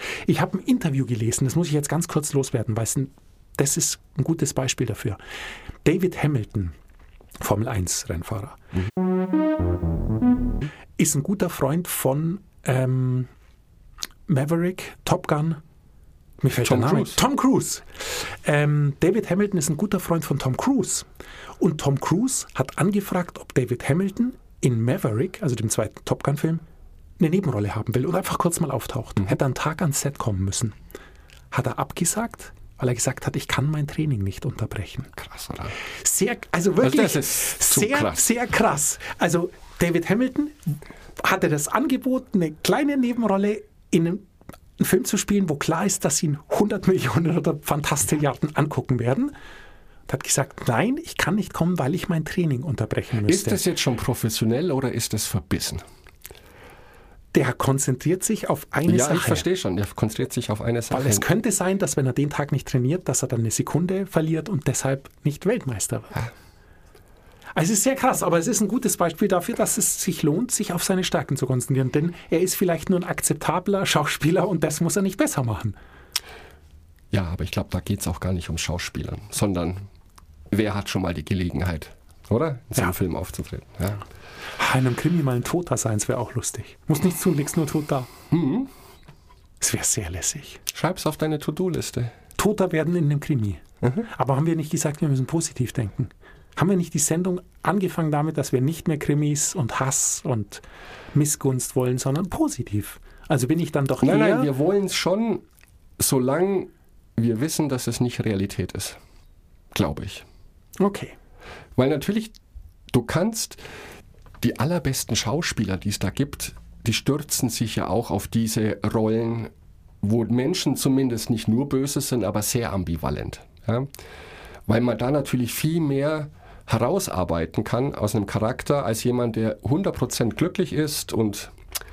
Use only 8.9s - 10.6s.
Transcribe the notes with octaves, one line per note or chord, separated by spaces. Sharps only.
F#3
D#4
F2
E2
F1
A2
B3
D#1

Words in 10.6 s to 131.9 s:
ist ein guter Freund von ähm, Maverick, Top Gun. Mir fällt Tom der Name. Cruise. Tom Cruise. Ähm, David Hamilton ist ein guter Freund von Tom Cruise. Und Tom Cruise hat angefragt, ob David Hamilton in Maverick, also dem zweiten Top Gun-Film, eine Nebenrolle haben will oder einfach kurz mal auftaucht. Hätte einen Tag ans Set kommen müssen. Hat er abgesagt, weil er gesagt hat, ich kann mein Training nicht unterbrechen. Krass, oder? Sehr, also wirklich das ist zu sehr, krass. sehr krass. Also David Hamilton hatte das Angebot, eine kleine Nebenrolle in einem einen Film zu spielen, wo klar ist, dass ihn 100 Millionen oder Fantastilliarden angucken werden. Und hat gesagt, nein, ich kann nicht kommen, weil ich mein Training unterbrechen Ist müsste. das jetzt schon professionell oder ist das verbissen? Der konzentriert sich auf eine ja, Sache. ich verstehe schon. Der konzentriert sich auf eine Sache. Weil es könnte sein, dass wenn er den Tag nicht trainiert, dass er dann eine Sekunde verliert und deshalb nicht Weltmeister wird. Also es ist sehr krass, aber es ist ein gutes Beispiel dafür, dass es sich lohnt, sich auf seine Stärken zu konzentrieren. Denn er ist vielleicht nur ein akzeptabler Schauspieler und das muss er nicht besser machen. ja, aber ich glaube, da geht es auch gar nicht um Schauspielern, sondern wer hat schon mal die Gelegenheit, oder? In so einem Ja. Film aufzutreten. Ja. In einem Krimi mal ein Toter sein, das wäre auch lustig. Muss nichts tun, nichts nur tot da. Das wäre sehr lässig. Schreib's auf deine To-Do-Liste. Toter werden in einem Krimi. Aber haben wir nicht gesagt, wir müssen positiv denken? Haben wir nicht die Sendung angefangen damit, dass wir nicht mehr Krimis und Hass und Missgunst wollen, sondern positiv? Also bin ich dann doch Nein, eher... nein, wir wollen es schon, solange wir wissen, dass es nicht Realität ist. Glaube ich. okay. Weil natürlich, du kannst die allerbesten Schauspieler, die es da gibt, die stürzen sich ja auch auf diese Rollen, wo Menschen zumindest nicht nur böse sind, aber sehr ambivalent. Ja? Weil man da natürlich viel mehr herausarbeiten kann aus einem Charakter als jemand, der 100% glücklich ist und